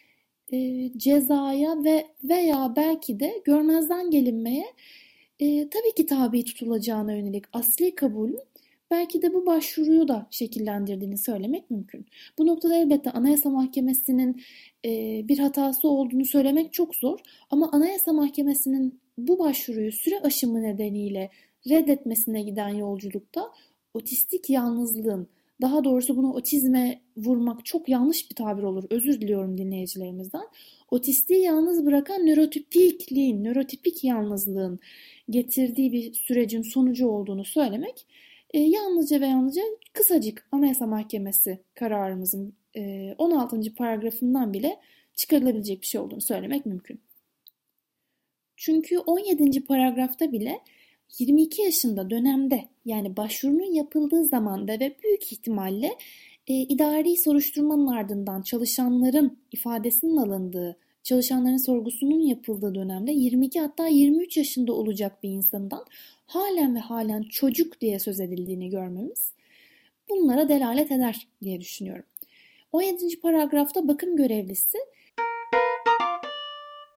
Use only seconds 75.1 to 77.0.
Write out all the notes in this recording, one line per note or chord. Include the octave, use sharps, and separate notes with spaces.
A#4
A#4 B4 F5 B5
A#4 A#5 D#6
F4 F5 D6
D5